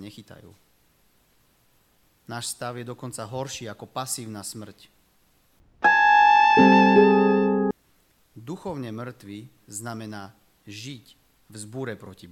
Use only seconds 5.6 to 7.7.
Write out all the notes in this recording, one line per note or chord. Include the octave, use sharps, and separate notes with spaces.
G#5 A5
G3 C4 A4
G#4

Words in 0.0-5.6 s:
nechytajú. Náš stav je dokonca horší ako pasívna smrť.